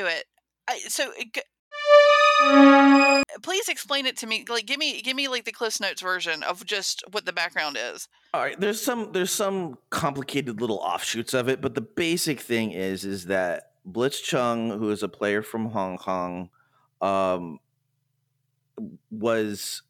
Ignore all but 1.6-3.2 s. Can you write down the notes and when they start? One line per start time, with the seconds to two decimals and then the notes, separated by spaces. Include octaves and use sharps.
1.71 D5
2.01 D#6
2.39 C#4
2.84 D#7